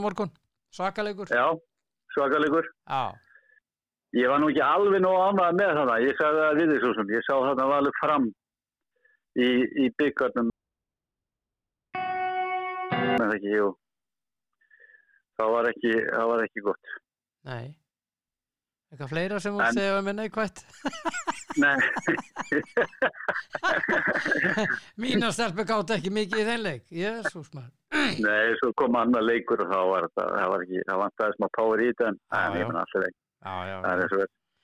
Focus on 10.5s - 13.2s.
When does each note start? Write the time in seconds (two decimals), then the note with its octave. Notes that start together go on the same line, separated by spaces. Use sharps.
11.95 F#4
12.92 F#3 B3 G4 F5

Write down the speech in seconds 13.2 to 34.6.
með ekki? Og það var ekki, það var ekki gott. Nei. Eitthvað fleira sem þú En- segja um minna eitthvað Nei, mína stelpu gátt ekki mikið í þeim leik. Jésús maður. Nei, svo kom annar leikur og þá var það, það var ekki, það vantæði smá power í þetta en Já, ég menn alltaf ekki. Það er svo verið.